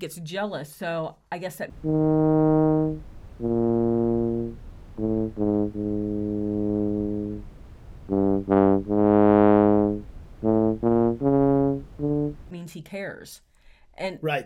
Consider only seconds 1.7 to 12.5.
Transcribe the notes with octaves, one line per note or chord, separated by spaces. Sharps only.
D#3
A#2
A2
G#2
G#2
G2
G2
G#2
A2
A#2
C#3
D3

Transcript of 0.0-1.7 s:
gets jealous. So I guess that